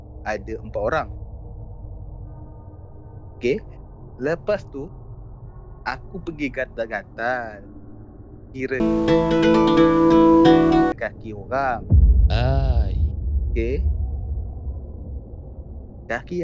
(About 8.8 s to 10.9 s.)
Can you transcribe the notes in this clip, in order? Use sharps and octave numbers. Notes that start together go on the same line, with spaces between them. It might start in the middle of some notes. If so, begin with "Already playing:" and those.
Already playing: E3 A3
E3 E5 A5
B4 E5
A3 B4
A4 D5
D4
E3 E4
A3 E4
E3 D4 F#4
F#4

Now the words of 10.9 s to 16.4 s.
kaki orang. Ai. Okey. Kaki